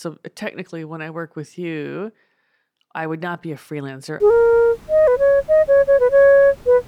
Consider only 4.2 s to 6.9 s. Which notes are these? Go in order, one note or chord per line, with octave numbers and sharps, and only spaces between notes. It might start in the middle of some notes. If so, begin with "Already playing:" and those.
G#4
A#4
D#5
B4
C#5
D#5
C#5
C#5
B4
C#5
B4